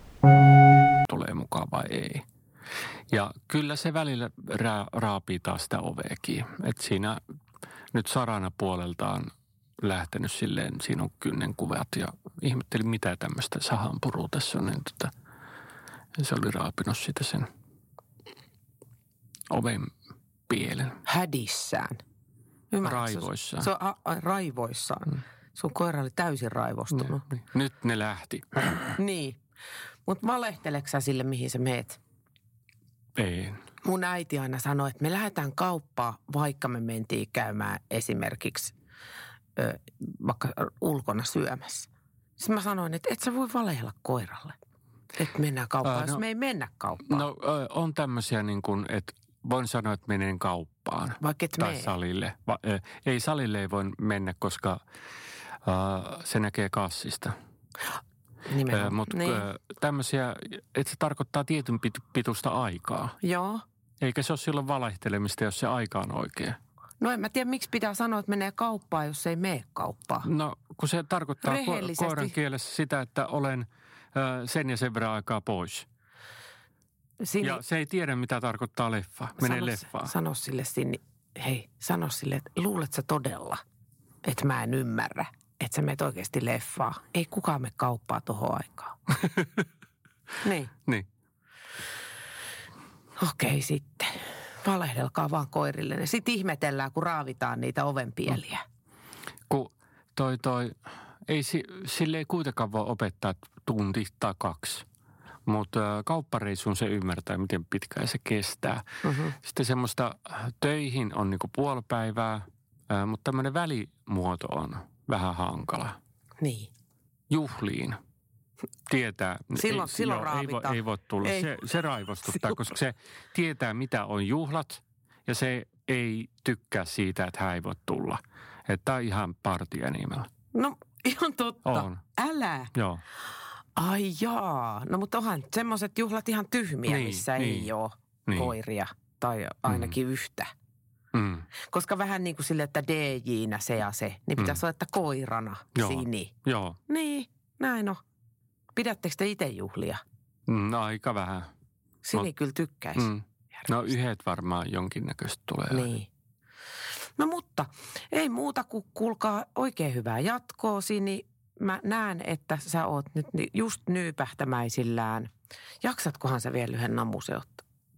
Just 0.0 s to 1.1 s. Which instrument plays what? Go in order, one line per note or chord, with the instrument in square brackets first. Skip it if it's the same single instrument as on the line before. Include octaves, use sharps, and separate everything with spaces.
[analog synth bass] C#3 [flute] F#5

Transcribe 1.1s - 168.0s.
tulee mukaan vai ei. Ja kyllä se välillä ra- raapii taas sitä oveekin. Että siinä nyt sarana puolelta on lähtenyt silleen, siinä on kynnenkuvat ja ihmettelin mitä tämmöistä sahanpurua tässä on. Niin tota, se oli raapinut sitä sen oven pielen. Hädissään. Ymmärrätkö? Raivoissaan. Se on, a, a, raivoissaan. Sun koira oli täysin raivostunut. Niin. Nyt ne lähti. Niin. Mutta valehteleksä sä sille, mihin sä meet? Ei. Mun äiti aina sanoi, että me lähdetään kauppaan, vaikka me mentiin käymään esimerkiksi ö, vaikka ulkona syömässä. Sitten mä sanoin, että et sä voi valehella koiralle, että mennään kauppaan, jos no- me ei mennä kauppaan. No on tämmöisiä niin kuin, että voin sanoa, että menen kauppaan. Vaikka et Tai salille. Va, ö, ei salille ei voi mennä, koska ö, se näkee kassista. Nimenomaan. Mutta niin. tämmöisiä, että se tarkoittaa tietyn pit- pituista aikaa. Joo. Eikä se ole silloin valehtelemista, jos se aika on oikea. No en mä tiedä, miksi pitää sanoa, että menee kauppaan, jos ei mene kauppaan. No, kun se tarkoittaa ko- koiran kielessä sitä, että olen ö, sen ja sen verran aikaa pois. Sini, Ja se ei tiedä, mitä tarkoittaa leffa. Menee sano, leffaan. Sano sille Sini, hei, sano sille, että luulet sä todella, että mä en ymmärrä, että sä meet oikeasti leffaa. Ei kukaan me kauppaa tohon aikaan. niin, Niin. okei sitten. Valehdelkaa vaan koirille. Sitten ihmetellään, kun raavitaan niitä ovenpieliä. Kun toi toi, ei si, sille ei kuitenkaan voi opettaa tunti tai kaksi. Mutta kauppareissuun se ymmärtää, miten pitkään se kestää. Mm-hmm. Sitten semmoista töihin on niinku puolipäivää, mutta tämmöinen välimuoto on vähän hankala. Niin. Juhliin tietää. Silloin, ei, silloin joo, ei, voi, ei voi tulla. Ei. Se, se raivostuttaa, Silloin. koska se tietää, mitä on juhlat ja se ei tykkää siitä, että hän ei voi tulla. Että tämä on ihan party animal. No ihan totta. On. Älä. Joo. Ai jaa. No mutta onhan semmoiset juhlat ihan tyhmiä, Niin, missä niin, ei ole niin. koiria. Tai ainakin mm. yhtä. Mm. Koska vähän niin kuin sille, että DJ-nä se ja se, niin pitäisi olla, että koirana Joo. Sini. Joo. Niin, näin on. Pidättekö te itse juhlia? Mm, aika vähän. Sini Mut- kyllä tykkäisi. Mm. No yhdet varmaan jonkinnäköistä tulee. Niin. No mutta ei muuta kuin kuulkaa oikein hyvää jatkoa, Sini. Mä näen, että sä oot nyt just nyypähtämäisillään. Jaksatkohan sä vielä yhden namusen ottaa?